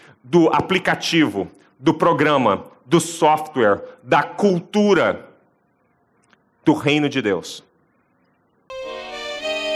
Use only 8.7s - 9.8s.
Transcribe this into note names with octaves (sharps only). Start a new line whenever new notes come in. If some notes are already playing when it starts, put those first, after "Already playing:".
Already playing: C5
A#3 D#4 F#4
D5
A3 D4 G4 D#5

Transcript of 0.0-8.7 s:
do aplicativo, do programa, do software, da cultura do reino de Deus